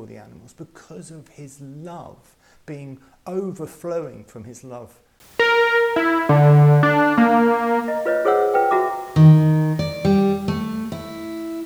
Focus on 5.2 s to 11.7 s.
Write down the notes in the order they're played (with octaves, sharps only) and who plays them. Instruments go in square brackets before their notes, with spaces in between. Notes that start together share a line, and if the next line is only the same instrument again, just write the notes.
[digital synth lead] A#4
E4
D3
D4
A#3
[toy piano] D#5
F4 B4 C#5 D#5
F4 G#4 C5 C#5 F#5 E6
F4 B4 G5
F#4 E5 A#5 D6
[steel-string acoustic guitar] D#3
D5
G3
A3
E4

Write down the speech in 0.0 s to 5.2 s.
the animals because of his love being overflowing from his love